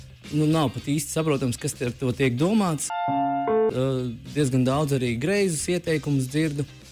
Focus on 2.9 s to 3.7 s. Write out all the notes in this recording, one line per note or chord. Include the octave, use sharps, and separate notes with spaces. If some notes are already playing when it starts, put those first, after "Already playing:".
Already playing: F5 A5
C#3
A3